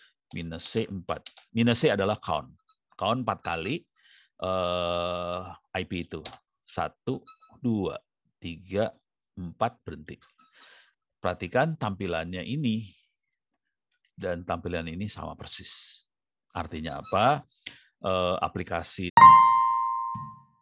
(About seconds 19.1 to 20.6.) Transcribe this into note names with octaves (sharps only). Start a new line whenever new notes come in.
A#5 C6